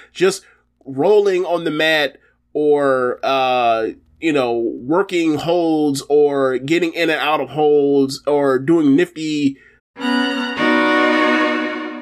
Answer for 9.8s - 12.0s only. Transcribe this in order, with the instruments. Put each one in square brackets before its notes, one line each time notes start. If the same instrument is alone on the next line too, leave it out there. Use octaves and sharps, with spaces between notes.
[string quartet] B3 C#4 A#5 F#6
B3 D#4 F4 F#4 D5